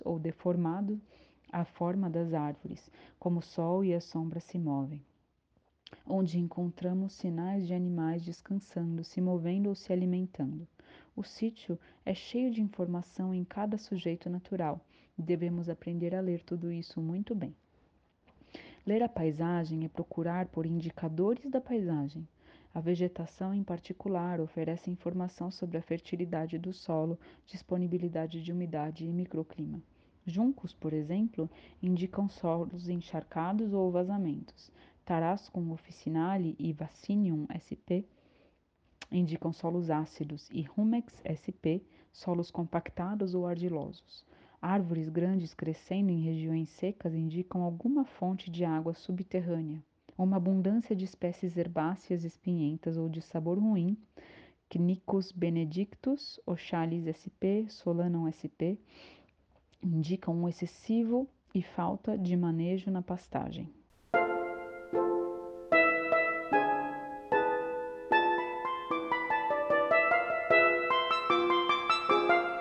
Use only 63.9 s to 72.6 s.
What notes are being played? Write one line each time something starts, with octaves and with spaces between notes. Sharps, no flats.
F4 A4 C5 F5
F4 A4 C5
E4 B4 E5
E5
D4 G#4 C5 G#5
E4 G#4 B4 A5
F4 G#4 B4 A5
B5
C6
E4 B4 D6
B5
A5
D5
E4 B4 D5
E5
F5
E5
F4 G#4 B4 E5
C6
E6
F4 B4 D6
C6
D6
E6
F4 G#4 C5 D6
F5